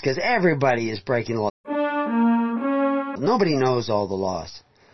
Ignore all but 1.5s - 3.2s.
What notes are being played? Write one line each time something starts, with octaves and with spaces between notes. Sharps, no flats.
D4
A#3
C#4